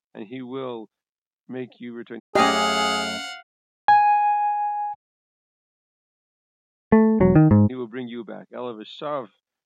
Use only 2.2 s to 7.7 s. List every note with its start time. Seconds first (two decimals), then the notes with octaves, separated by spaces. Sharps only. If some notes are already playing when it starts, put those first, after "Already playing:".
2.35 F#2 A3 C#4 G4 G#4 D#5 F5 F#5
3.88 G#5
6.92 A3
7.20 E1 F#3
7.36 D#3
7.51 G#2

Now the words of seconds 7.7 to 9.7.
He will bring you back. Ela v'shav.